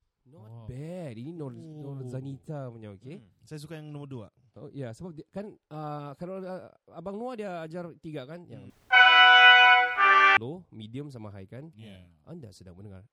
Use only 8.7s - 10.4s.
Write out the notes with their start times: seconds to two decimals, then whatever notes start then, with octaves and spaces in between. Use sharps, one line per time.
8.92 E4 B4 F#5
9.96 A3 D4 G4 D5 G5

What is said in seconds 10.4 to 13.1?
low, medium sama high kan. Yeah. Anda sedang mendengar.